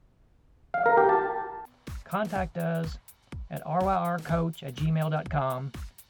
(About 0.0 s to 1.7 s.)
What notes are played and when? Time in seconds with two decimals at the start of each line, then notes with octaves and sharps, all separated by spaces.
0.74 F5
0.86 A#4
0.97 G4
1.09 A5